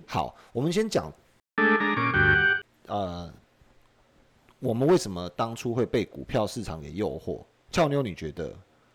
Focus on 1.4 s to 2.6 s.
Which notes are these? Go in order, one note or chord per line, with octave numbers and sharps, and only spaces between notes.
G#3 A3 D4 A4
G#3 D4 A#5
A#2 C#4 D6
D2 G2 F#4 G5
G4 F#5